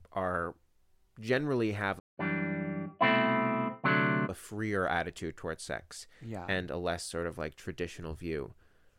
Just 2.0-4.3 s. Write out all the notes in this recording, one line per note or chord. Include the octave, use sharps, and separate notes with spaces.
F#2 E3 G3 D4
C2 B2 A3 C4 E4
D2 C3 F#3 A3 D4